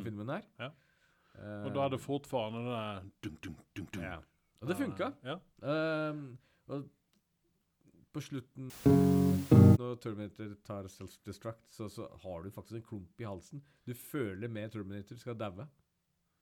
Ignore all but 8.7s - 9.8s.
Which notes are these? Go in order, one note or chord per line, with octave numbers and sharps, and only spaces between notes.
F#2 C#3
G2 B2 D#3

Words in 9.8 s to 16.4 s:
når Terminator tar self-destruct, så, så har du faktisk en klump i halsen. Du føler med Terminator skal daue.